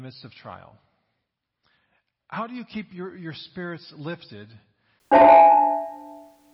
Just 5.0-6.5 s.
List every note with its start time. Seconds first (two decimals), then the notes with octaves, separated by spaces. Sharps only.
5.11 D4 C5 E5 A5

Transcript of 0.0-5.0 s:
the midst of trial? How do you keep your, your spirits lifted